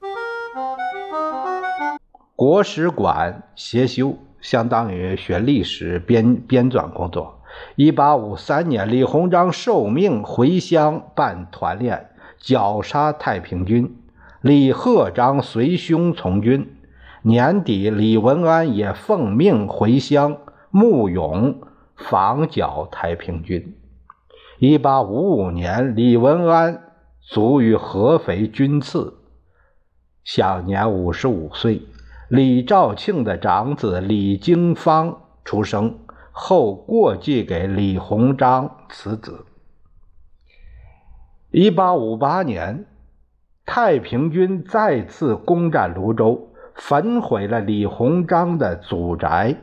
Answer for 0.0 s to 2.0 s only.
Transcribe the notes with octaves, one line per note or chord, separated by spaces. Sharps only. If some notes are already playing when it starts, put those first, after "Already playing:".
G4
A#4
C4
F#5
G4
D#4
C4
F#4
F#5
D4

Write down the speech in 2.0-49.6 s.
国史馆协修。相当于学历史编编纂工作。一八五三年，李鸿章受命回乡办团练，绞杀太平军。李鹤章随兄从军。年底，李文安也奉命回乡募勇防剿太平军。一八五五年，李文安卒于合肥军刺，享年五十五岁。李肇庆的长子李经方出生后，过继给李鸿章此子。一八五八年，太平军再次攻占泸州，焚毁了李鸿章的祖宅。